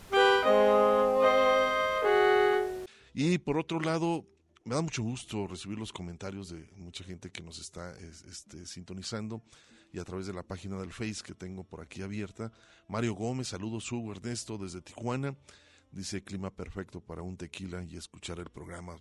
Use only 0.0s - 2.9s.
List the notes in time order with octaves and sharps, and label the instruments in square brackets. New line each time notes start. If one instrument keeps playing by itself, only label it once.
[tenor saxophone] G4 [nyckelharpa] B4 G5
[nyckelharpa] G#3 D#5 [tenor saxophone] C4
[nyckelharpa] C5 D#5
[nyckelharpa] F#4 [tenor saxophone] G#4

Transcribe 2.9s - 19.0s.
Y por otro lado, me da mucho gusto recibir los comentarios de mucha gente que nos está este, sintonizando y a través de la página del Face que tengo por aquí abierta. Mario Gómez, saludos Hugo Ernesto desde Tijuana. Dice clima perfecto para un tequila y escuchar el programa.